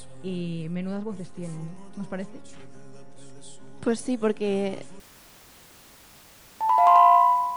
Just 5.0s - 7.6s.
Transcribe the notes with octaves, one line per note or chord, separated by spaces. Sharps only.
A5
B5
F5
C6
B5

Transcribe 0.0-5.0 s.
y menudas voces tienen. ¿Nos parece? Pues sí, porque